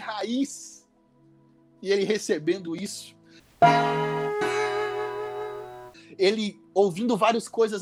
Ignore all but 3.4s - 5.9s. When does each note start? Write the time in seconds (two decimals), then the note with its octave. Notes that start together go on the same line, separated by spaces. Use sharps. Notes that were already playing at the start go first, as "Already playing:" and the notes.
3.62 D#3 A#3 C#4 G#4 F5
4.41 B2 E4 F#4